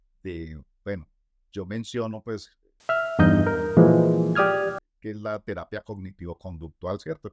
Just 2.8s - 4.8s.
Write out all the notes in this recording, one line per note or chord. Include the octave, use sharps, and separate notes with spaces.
E5 F6
E2 G2 D#4 D#5 G6
A#4
A#2 E3 F3 G#3
G4 D5 D#6 F6 G#6